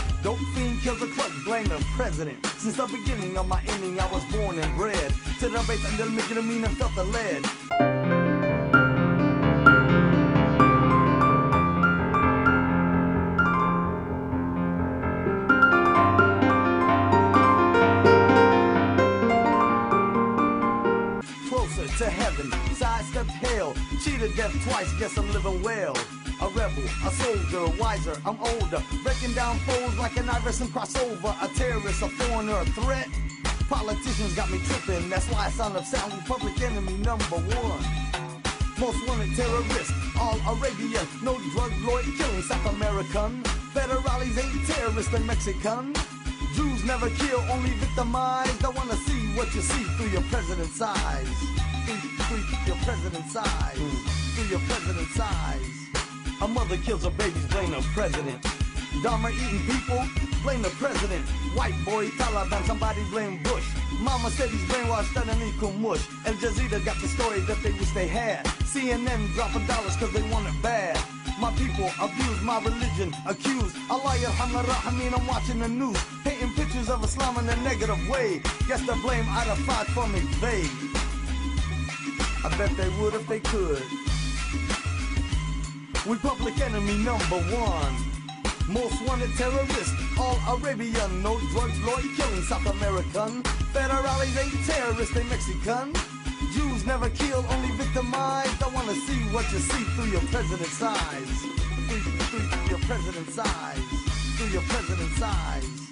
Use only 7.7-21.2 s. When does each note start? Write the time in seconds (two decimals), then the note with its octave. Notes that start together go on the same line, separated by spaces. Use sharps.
7.71 F5
7.79 C3 D5
8.04 F3
8.11 C5
8.26 D4
8.42 D5
8.49 D2
8.73 C3 F6
8.96 F3
9.19 D4
9.43 D2
9.66 C3 F6
9.89 F3
10.13 D4
10.35 D2
10.59 C3 D6
10.83 F3
10.90 C6
11.06 D4
11.21 D6
11.29 D2
11.52 F2 D6
11.76 F3
11.83 F6
11.99 F1
12.14 D6
12.22 F1
12.46 F2 F6
12.69 F3
12.93 F1
13.15 F1
13.38 F2 F6
13.46 D6
13.54 C6
13.60 F3 D6
13.85 F1
14.09 F1
14.32 F2
14.56 F3
14.78 F1
15.02 F1
15.26 G3
15.49 C4 F6
15.62 F6
15.71 F4 D6
15.85 D6
15.95 G2 C6
16.18 G3 F6
16.42 C4
16.50 D6
16.65 F4
16.81 C6
16.89 G2
17.12 G3 A#5
17.34 C4 D6
17.43 C6
17.58 F4
17.74 A#4
17.81 G2
18.05 G3 A#4
18.29 C4
18.36 A#4
18.52 F4
18.75 G2
18.98 G3 C5
19.22 A#3
19.29 F5
19.44 D4 A#5
19.53 C6
19.60 D6
19.68 A#2
19.91 G3 D6
20.15 A#3 C6
20.38 D4 D6
20.61 A#2 C6
20.85 G3 A#4